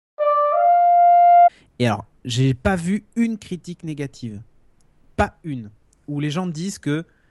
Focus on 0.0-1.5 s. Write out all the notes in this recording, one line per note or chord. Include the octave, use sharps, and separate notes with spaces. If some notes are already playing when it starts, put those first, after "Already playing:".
D5
F5